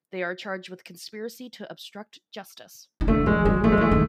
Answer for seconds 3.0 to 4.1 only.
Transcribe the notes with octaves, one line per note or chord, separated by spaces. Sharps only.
D#3
D3 A3
F3 G#3
F#3 G#3
F3 A3
G#3
E3 A3
D#3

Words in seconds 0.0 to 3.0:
They are charged with conspiracy to obstruct justice.